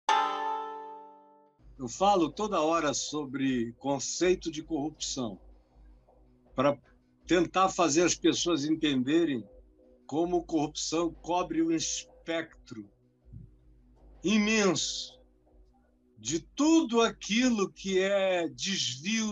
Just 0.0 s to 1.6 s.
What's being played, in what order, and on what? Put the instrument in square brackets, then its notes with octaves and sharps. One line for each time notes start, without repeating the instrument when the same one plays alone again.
[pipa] D3 G3 G#4 A4